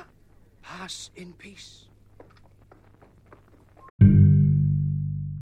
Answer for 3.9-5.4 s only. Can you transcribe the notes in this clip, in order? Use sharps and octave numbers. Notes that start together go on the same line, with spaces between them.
G1